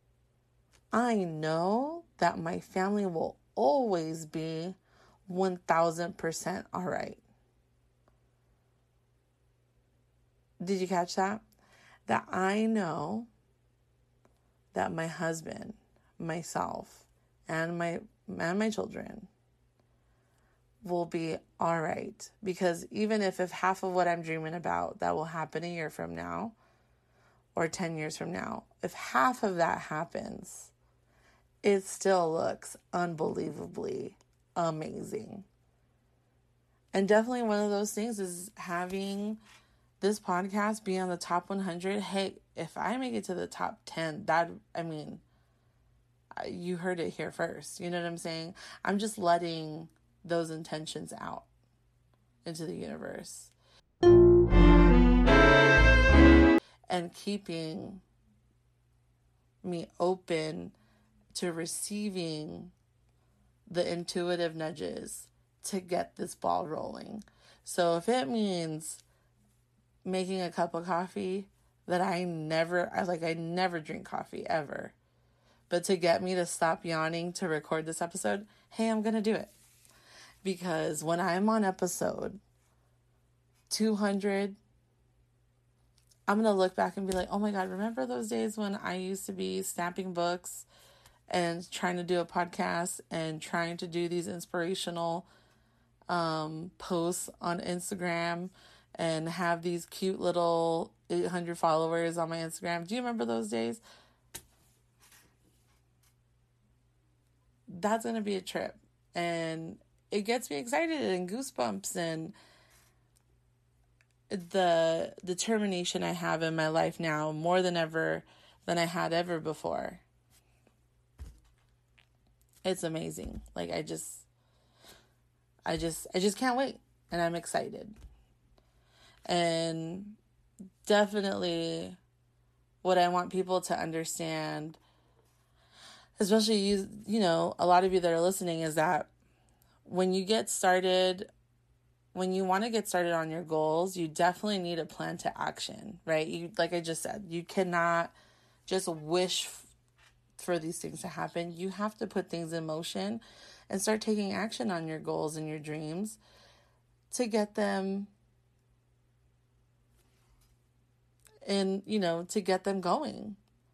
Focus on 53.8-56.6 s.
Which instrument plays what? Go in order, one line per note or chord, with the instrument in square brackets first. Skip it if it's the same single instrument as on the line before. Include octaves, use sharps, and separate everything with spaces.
[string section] A#1 [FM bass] F4
[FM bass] F#1 [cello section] E3 D4 C5 [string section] F3
[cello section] B3
[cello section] C#3 D#4 A4 [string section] E4 [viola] C5
[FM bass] A1 [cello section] E2
[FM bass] C#2 [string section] G#3 [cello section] B3 C#4 E4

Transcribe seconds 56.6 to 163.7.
and keeping me open to receiving the intuitive nudges to get this ball rolling. So if it means making a cup of coffee that I never, I like, I never drink coffee ever. But to get me to stop yawning to record this episode, hey, I'm going to do it. Because when I'm on episode 200, I'm going to look back and be like, oh my God, remember those days when I used to be snapping books and trying to do a podcast and trying to do these inspirational um, posts on Instagram and have these cute little 800 followers on my Instagram. Do you remember those days? That's going to be a trip. And it gets me excited and goosebumps and the determination I have in my life now more than ever than I had ever before. It's amazing. Like I just I just I just can't wait and I'm excited. And definitely what I want people to understand especially you you know, a lot of you that are listening is that when you get started when you want to get started on your goals, you definitely need a plan to action, right? You like I just said, you cannot just wish for these things to happen. You have to put things in motion and start taking action on your goals and your dreams to get them and, you know, to get them going,